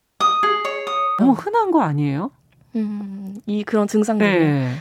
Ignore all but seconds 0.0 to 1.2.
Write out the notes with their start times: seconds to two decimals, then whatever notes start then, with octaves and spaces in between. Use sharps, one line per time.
0.20 D#6
0.43 G#4
0.65 C#5
0.87 D#6